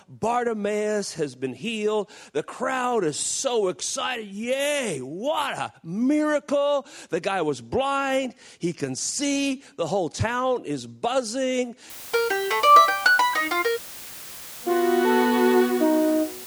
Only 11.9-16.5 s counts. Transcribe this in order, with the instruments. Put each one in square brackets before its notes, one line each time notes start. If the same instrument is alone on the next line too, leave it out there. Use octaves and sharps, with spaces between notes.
[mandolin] A#4
G4
A3
D5
E5
G5
F#6
B5
D#4
F4
A#4
[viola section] B3 F#4 [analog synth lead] F4
[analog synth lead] A4
D#4